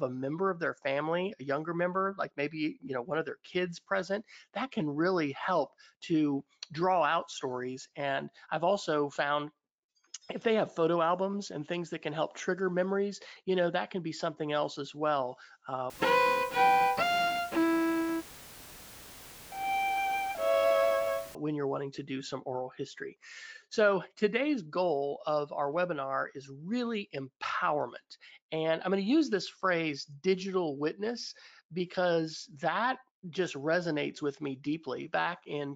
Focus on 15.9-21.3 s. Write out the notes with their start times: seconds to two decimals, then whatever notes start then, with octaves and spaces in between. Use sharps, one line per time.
16.00 B4 C5
16.53 B4 G5
16.97 F5
17.52 E4
19.55 G5
20.38 C#5 E5